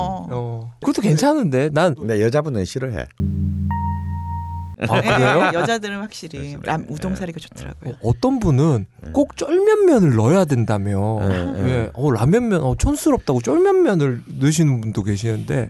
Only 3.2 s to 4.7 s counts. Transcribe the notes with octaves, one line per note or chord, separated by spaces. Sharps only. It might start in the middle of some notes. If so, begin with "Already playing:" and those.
Already playing: F2 D3 G3
A#5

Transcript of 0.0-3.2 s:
어. 그것도 괜찮은데 난 근데 여자분은 싫어해.